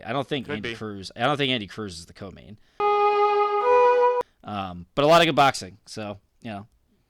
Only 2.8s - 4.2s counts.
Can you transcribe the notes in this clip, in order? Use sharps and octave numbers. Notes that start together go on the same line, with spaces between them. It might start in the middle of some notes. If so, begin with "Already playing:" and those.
Already playing: G#4
B4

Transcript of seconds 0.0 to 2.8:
I don't think Could Andy be. Cruz. I don't think Andy Cruz is the co-main.